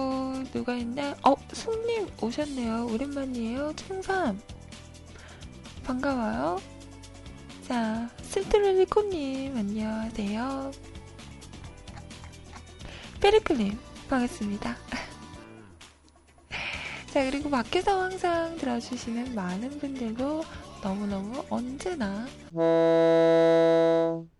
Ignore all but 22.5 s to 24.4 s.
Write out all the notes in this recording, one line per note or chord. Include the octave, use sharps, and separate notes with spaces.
E3